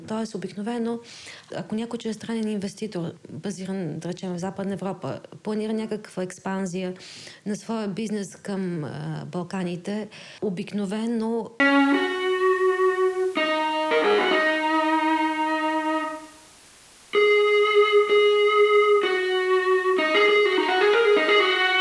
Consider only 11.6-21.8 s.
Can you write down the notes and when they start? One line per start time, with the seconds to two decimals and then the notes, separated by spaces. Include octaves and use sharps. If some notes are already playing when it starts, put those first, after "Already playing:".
Already playing: C#4
11.94 F#4
13.37 D#4
13.91 A#4
14.04 G#4
14.18 F#4
14.31 D#4
17.15 G#4
18.10 G#4
19.03 F#4
19.98 D#4
20.15 G#4
20.29 G#4
20.46 F#4
20.58 D#4
20.69 F#4
20.81 G#4
20.93 A#4
21.05 G#4
21.17 D#4
21.28 G#4
21.40 F#4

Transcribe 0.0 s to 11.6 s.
Тоест, обикновено, ако някой чрезстранен инвеститор, базиран, да речем, в Западна Европа, планира някаква експанзия на своя бизнес към а, Балканите, обикновено